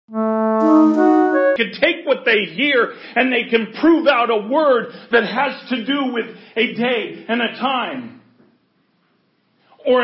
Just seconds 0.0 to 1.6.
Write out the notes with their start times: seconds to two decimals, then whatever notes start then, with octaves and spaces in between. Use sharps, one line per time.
0.11 A3
0.61 D#4
0.95 D#4 F#4
1.34 C#5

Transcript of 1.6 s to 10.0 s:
can take what they hear and they can prove out a word that has to do with a day and a time or